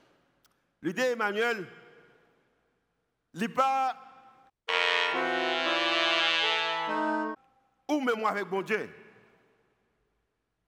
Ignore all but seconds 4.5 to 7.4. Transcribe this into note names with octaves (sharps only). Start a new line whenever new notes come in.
F2 A#4 B5 C#6
E3 C4 F4 F#4
E4 F4 D5
A4 B5
A3 D#4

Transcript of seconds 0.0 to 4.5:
l'idée Emmanuel, n'est pas